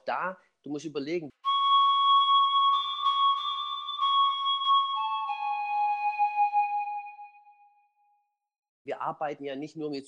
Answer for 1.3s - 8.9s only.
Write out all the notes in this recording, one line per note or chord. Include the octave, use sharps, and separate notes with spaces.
C#6
D6
C#6
D6
C#6
C#6
A5
G#5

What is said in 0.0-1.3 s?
da, du musst überlegen,